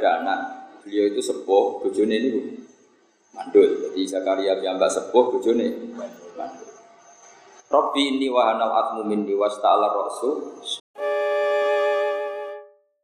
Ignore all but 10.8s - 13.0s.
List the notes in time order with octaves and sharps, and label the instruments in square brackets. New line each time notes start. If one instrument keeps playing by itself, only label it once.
[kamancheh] G#4 D5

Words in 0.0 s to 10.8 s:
ada anak beliau itu sepuh, bojone ini mandul. Jadi Zakaria piyambak sepuh, bojone mandul. Robbi ini wahanal atmu minni wasta'ala rasul